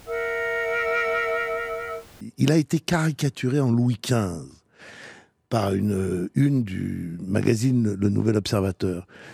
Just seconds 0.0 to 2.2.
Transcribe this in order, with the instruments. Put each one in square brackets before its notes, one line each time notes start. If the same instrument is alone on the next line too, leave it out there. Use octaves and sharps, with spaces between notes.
[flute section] A#4 E5 F#5 E6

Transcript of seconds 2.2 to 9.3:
Il a été caricaturé en Louis XV par une du magazine Le Nouvel Observateur,